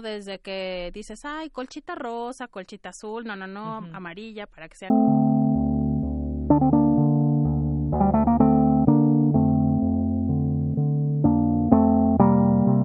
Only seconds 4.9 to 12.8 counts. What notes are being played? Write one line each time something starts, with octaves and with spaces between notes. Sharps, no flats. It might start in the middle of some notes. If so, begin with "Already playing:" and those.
Already playing: A3 C4
D3
D2
D2
D3 D4
C4
A#3 D4
D3
D2
D2
G3
A3
A#3
D3 A3 C4
D3 A#3 D4
F2 A3 C4
F2
D3
D3
F2 A#3 D4
F2 A3 C4
C3 G3 A#3
C3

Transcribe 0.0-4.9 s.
Desde que dices, ay, colchita rosa, colchita azul, no, no, no, amarilla, para que sea